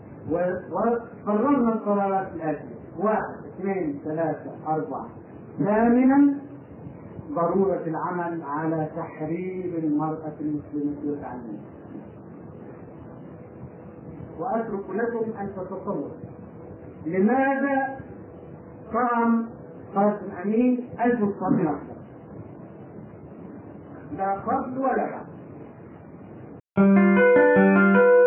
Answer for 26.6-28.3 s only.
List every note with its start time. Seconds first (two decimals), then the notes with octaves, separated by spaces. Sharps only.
26.77 G3
26.96 F4
27.17 B4
27.36 D4
27.56 G3
27.76 F4
27.95 B4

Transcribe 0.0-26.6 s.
وقررنا القرارات الآتية واحد اثنين ثلاثة أربعة. ثامنا ضرورة العمل على تحرير المرأة المسلمة وتعليمها. وأترك لكم أن تتصوروا. لماذا قام قاسم أمين 1911 لا قبل ولا بعد